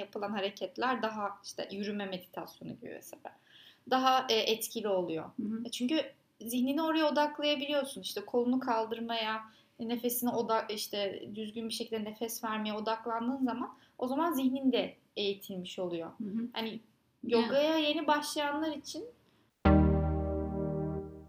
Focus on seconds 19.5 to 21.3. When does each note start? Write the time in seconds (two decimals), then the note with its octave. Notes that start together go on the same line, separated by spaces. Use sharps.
19.65 D#2 D#3 G3